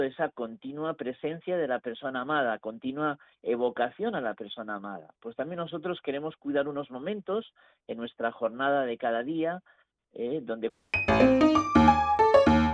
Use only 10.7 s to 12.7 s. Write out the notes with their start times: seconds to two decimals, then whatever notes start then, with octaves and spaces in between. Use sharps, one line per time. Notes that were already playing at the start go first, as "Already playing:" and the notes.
10.94 D#7
11.08 A1
11.20 C4
11.41 D#4
11.55 D6
11.75 D#2
11.88 G#5
12.19 A4
12.34 C#5
12.46 D#2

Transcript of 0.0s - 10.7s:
esa continua presencia de la persona amada, continua evocación a la persona amada. Pues también nosotros queremos cuidar unos momentos en nuestra jornada de cada día, eh, donde